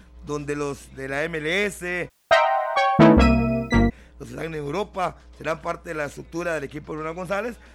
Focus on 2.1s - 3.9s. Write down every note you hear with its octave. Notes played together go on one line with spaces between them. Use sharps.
D#5 E5 F#5 G5 A#5 C6
C#5 G5 C#6
D#3 A3 B3 C#4 D#4 E4
C2 A#3 E5 D#7
G1 A#3 B6